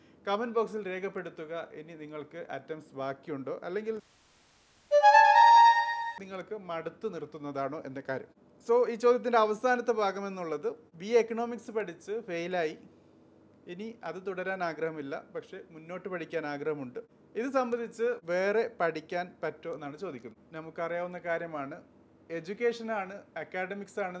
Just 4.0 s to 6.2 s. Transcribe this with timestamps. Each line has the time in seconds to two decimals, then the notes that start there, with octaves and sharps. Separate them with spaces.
4.91 D5
5.02 G#5
5.12 A5
5.23 G#5
5.34 A#5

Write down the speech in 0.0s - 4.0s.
കമന്റ് ബോക്സിൽ രേഖപ്പെടുത്തുക ഇനി നിങ്ങൾക്ക് അറ്റംപ്റ്റ്സ് ബാക്കിയുണ്ടോ അല്ലെങ്കിൽ